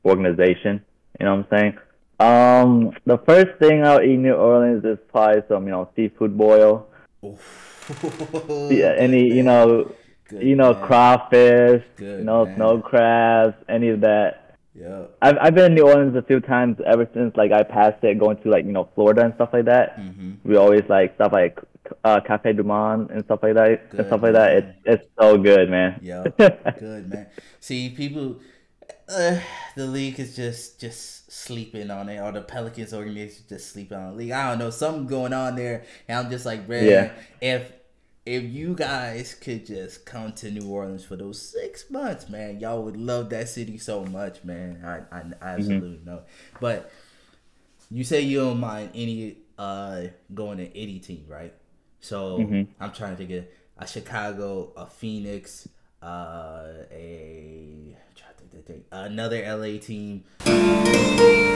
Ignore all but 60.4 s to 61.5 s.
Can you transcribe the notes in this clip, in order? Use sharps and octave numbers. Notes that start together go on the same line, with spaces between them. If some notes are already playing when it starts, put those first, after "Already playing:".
G2 D3 A3 F4
A#4
C5
A#4